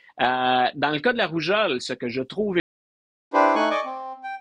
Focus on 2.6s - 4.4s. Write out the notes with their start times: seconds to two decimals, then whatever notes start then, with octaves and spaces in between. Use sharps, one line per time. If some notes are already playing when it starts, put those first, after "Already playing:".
3.33 D4 E4 G4 B4 C5
3.55 A3 D#4 G#5 C#6 F#6
3.70 D5 D#5 G#5 C#6 D6
3.85 C4
4.24 G5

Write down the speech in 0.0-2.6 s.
Euh, dans le cas de la rougeole, ce que je trouve